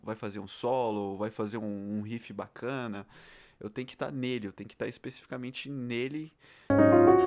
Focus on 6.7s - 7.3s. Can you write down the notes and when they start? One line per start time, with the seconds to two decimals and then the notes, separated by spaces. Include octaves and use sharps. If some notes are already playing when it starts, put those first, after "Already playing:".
Already playing: G#2 C#4
6.78 F#3 D#4
6.92 F4
7.07 F#4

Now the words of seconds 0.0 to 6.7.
vai fazer um solo, vai fazer um, um riff bacana, eu tenho que estar nele, eu tenho que estar especificamente nele.